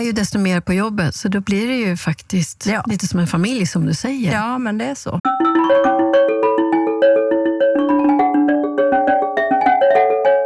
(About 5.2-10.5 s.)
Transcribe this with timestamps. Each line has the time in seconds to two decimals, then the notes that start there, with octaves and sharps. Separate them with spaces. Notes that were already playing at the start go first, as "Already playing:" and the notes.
5.25 C#4 E6
5.40 E4 E6
5.55 E4 B5
5.64 C#6
5.70 C#5
5.75 C#6
5.84 C#4 D6
5.99 E4
6.13 C#5 C#6
6.28 A4
6.43 A4 B5
6.58 E4
6.72 E4 G#5
6.87 A4
7.02 C#5
7.16 A4
7.31 E4
7.45 E4
7.60 C#5
7.75 D4 C#6
7.89 D4 B5
7.99 A5
8.04 D4 G#5
8.19 G#4 F#5
8.34 D4
8.48 D4 D5
8.64 G#4
8.78 G#4 C#5
8.92 C#4
9.07 C#4 D5
9.22 G#4
9.37 G#4 E5
9.51 C#4
9.61 G#5
9.66 C#4 F#5
9.81 C#5
9.90 E5
9.95 A4 F#5
10.10 A4
10.25 C#5 G#5